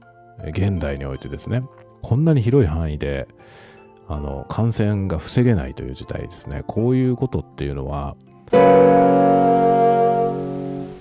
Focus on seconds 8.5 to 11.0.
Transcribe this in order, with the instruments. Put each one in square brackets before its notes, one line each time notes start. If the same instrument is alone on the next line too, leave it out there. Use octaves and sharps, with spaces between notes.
[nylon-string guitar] C#3 F#3 B4 [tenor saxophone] A#3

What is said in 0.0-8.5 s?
現代においてですねこんなに広い範囲であの感染が防げないという事態ですね。こういうことっていうのは